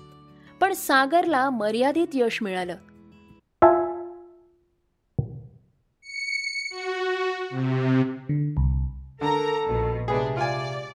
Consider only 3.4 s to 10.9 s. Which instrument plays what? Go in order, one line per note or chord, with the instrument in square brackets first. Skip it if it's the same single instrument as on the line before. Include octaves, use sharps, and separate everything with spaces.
[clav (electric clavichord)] F4 E5 G#5 A5
[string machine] C#7
F#4
C3
[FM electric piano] D3
C2
[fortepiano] D3 [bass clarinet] A4 [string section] A#4 A#5
[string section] A#1 B2
[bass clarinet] C3 [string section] G#3 D4 [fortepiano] B3 G#4
[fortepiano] F4 G#5 [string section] D5